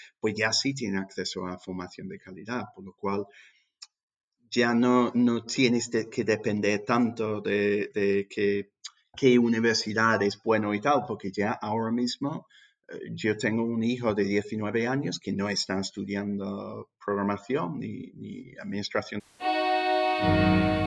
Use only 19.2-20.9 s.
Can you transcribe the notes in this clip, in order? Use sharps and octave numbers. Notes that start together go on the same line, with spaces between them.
D#4 F#4
G#1 F#2 D#3 F#3